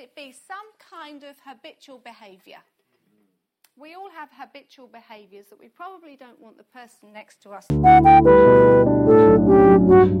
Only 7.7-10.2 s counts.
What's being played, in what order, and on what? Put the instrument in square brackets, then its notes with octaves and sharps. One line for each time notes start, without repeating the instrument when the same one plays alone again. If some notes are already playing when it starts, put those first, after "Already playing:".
Already playing: [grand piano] D2 D3
[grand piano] E4 [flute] F#5
[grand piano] A3 [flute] G5
[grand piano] G3 [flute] B4
[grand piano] B2
G4
D4
[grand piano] A2 [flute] A4
[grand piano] B1
[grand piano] C#4 [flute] G4
[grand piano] F#3
[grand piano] G2 [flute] F#4